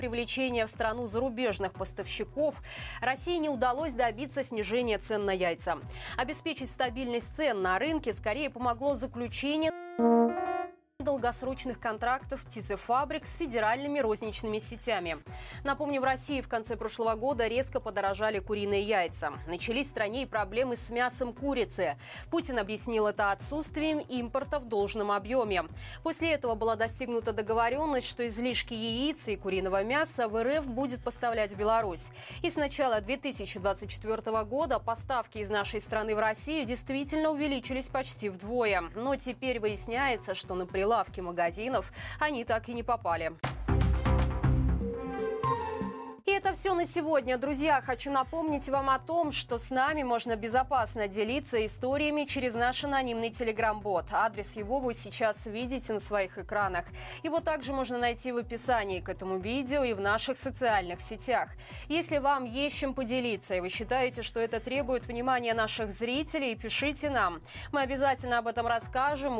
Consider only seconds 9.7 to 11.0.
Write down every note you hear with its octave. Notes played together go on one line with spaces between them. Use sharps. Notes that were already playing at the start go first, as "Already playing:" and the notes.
Already playing: F4
A#3 D#4
F4
F#4
F4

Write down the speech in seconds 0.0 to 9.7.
привлечения в страну зарубежных поставщиков, России не удалось добиться снижения цен на яйца. Обеспечить стабильность цен на рынке скорее помогло заключение